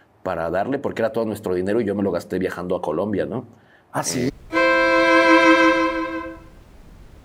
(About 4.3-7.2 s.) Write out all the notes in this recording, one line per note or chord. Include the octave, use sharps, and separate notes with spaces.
E4 C5